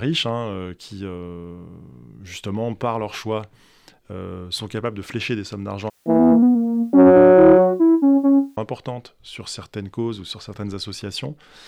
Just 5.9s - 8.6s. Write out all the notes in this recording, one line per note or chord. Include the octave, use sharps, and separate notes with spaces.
E3 A#3
B3
A#3
B3
A#3
F#3 C#4
D4
E4
F#4
E4
C#4
C#4